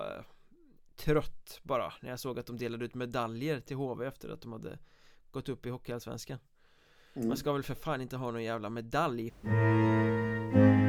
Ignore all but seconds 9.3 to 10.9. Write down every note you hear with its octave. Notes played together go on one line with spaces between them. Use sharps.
A2 A#4
G#2 C4